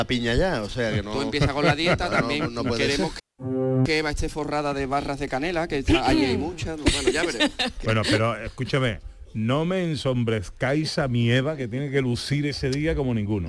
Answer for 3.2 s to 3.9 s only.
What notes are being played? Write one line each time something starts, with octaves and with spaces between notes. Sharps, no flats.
C3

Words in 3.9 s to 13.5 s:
que va esté forrada de barras de canela, que está- ahí hay muchas, bueno, ya veremos. Bueno, pero escúchame, no me ensombrezcáis a mi Eva que tiene que lucir ese día como ninguno.